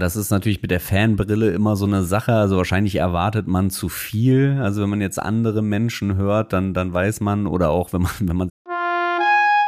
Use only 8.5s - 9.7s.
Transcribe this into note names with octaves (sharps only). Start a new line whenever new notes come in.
F4
G#5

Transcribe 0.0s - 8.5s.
das ist natürlich mit der Fanbrille immer so eine Sache. Also wahrscheinlich erwartet man zu viel. Also wenn man jetzt andere Menschen hört, dann, dann weiß man, oder auch wenn man, wenn man